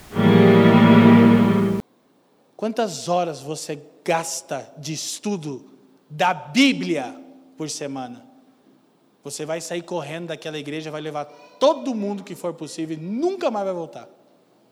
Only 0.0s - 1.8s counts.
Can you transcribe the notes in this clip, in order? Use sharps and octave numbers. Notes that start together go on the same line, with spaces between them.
A2 E3 F3 G3 G#3 A#3